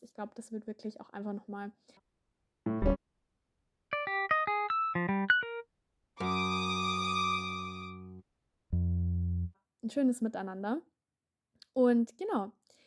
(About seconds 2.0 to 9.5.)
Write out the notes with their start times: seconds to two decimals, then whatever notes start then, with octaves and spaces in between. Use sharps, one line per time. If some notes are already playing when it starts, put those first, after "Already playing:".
2.66 A2
2.82 D1 G3 C#4
3.93 D5
4.07 G4
4.31 D#5
4.47 G#4
4.70 E6
4.95 F3
5.09 G3
5.30 F#6
5.43 A#4
6.20 F#2 D6 D#6
8.73 F2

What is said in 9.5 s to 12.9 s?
ein schönes Miteinander. Und genau,